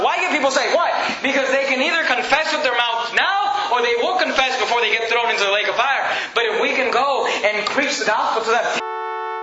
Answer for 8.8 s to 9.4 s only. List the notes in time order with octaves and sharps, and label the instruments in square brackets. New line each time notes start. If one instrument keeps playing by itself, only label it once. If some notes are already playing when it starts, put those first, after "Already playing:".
Already playing: [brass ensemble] F#4 A4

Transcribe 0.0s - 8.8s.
Why get people saved? Why? Because they can either confess with their mouth now, or they will confess before they get thrown into the lake of fire. But if we can go and preach the gospel to them,